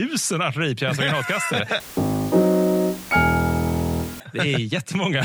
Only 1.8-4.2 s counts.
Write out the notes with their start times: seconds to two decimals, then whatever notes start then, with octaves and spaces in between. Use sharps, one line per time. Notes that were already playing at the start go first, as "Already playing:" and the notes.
1.97 G#1
2.32 F#3 C4 D#4
3.11 E1 G#5 F6 C#7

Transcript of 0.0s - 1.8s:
000 artilleripjäser och granatkastare.